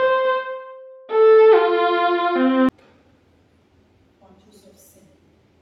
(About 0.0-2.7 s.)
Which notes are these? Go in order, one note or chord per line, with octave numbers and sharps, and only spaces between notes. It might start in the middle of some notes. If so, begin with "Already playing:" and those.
Already playing: C5
A4
F4
C4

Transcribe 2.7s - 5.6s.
sin.